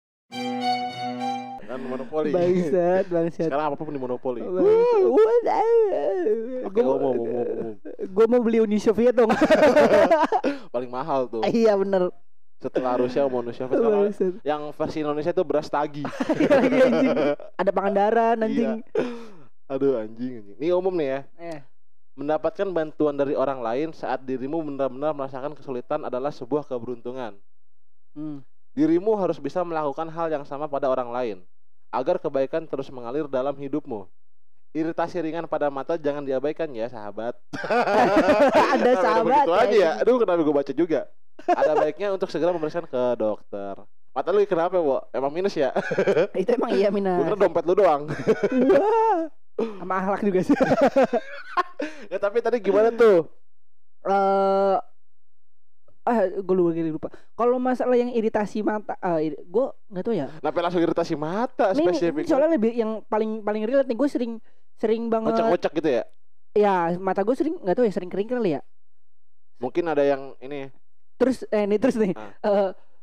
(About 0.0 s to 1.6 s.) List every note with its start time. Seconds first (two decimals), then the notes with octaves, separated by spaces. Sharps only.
0.33 B2 G5
0.62 F#5
0.90 B2 F#5
1.19 G5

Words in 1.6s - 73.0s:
Dan monopoli. Bangsat, bangsat. Sekarang apa pun di monopoli. Oke, Gue umum. gue mau beli Uni Soviet dong. Paling mahal tuh. iya bener. Setelah Rusia mau Rusia yang versi Indonesia itu beras tagi. Lagi anjing. Ada Pangandaran anjing. Iya. Aduh anjing anjing. Ini umum nih ya. Eh, Mendapatkan bantuan dari orang lain saat dirimu benar-benar merasakan kesulitan adalah sebuah keberuntungan. hmm. Dirimu harus bisa melakukan hal yang sama pada orang lain agar kebaikan terus mengalir dalam hidupmu. Iritasi ringan pada mata jangan diabaikan ya, sahabat. Ada sahabat. begitu aja ya. anjing. Aduh, kenapa gue baca juga? Ada baiknya untuk segera memeriksakan ke dokter. Mata lu kenapa, Bo? Emang minus ya? Itu emang iya Mina. kira dompet lu doang. Wah. Sama akhlak juga sih. ya tapi tadi gimana tuh? Eh ah gue lupa lupa. Kalau masalah yang iritasi mata, eh gue nggak tahu ya. Kenapa langsung iritasi mata Ini, ini spesifik? soalnya lebih yang paling paling relate nih gue sering sering banget. Ngocak-ngocak gitu ya? Ya mata gue sering nggak tahu ya sering kering kali ya. Mungkin ada yang ini Terus eh ini terus nih Ah. eh